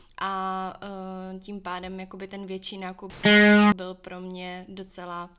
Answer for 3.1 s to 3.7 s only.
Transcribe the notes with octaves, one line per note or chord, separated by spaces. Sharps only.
G#3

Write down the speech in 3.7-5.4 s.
byl pro mě docela